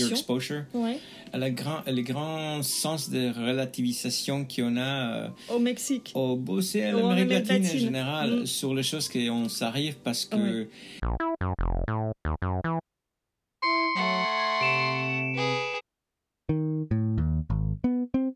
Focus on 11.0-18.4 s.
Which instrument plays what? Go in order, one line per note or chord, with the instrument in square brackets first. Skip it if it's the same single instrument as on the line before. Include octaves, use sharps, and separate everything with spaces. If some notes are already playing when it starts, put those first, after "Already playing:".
[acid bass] A#1
E4
F#2
F1
A2
D#2
F#2
E3
[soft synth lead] E4 [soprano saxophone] C6 [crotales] C#7
[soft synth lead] F#3 [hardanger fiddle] A3 F#5
[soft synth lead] G#6
[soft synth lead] C3 [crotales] D7 E7
[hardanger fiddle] G#4 B4
[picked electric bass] D#3
A2
D#2
G#1
B3
C4